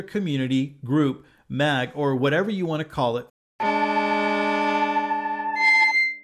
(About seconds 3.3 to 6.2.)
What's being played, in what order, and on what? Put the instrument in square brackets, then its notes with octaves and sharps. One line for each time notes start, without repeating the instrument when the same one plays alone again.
[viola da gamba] G#3 D4 [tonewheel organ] A5
[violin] C7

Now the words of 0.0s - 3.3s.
community, group, mag, or whatever you want to call it